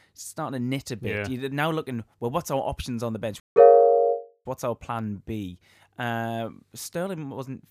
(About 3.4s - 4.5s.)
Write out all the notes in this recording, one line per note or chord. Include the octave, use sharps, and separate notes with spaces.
G#4 A#4 C#5 F5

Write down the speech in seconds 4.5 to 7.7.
What's our plan B? Um Sterling wasn't.